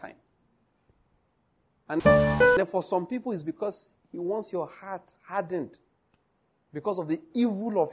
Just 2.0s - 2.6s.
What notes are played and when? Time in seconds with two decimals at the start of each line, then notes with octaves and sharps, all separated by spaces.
2.05 D2 D5
2.40 B4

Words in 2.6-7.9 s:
then for some people, it's because he wants your heart hardened. Because of the evil of